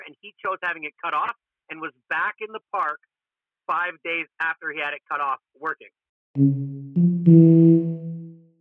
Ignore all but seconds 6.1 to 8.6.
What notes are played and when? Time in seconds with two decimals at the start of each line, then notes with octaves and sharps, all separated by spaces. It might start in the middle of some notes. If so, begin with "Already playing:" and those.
6.37 C#3
6.96 F3
7.27 E3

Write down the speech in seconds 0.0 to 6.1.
And he chose having it cut off and was back in the park five days after he had it cut off working.